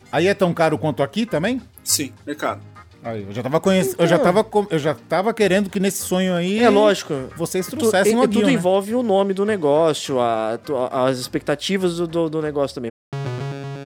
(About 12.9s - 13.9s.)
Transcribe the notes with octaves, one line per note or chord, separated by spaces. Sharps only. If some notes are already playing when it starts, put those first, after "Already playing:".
C#3
B2
C#3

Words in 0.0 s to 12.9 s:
aí é tão caro quanto aqui também? Sim, é caro. Aí, eu já tava conhecendo. Eu já tava, com- eu já tava querendo que nesse sonho aí. é lógico. Vocês Tu- trouxessem e- um aguil, tudo né? envolve o nome do negócio, a- tu- a- as expectativas do, do- do negócio também.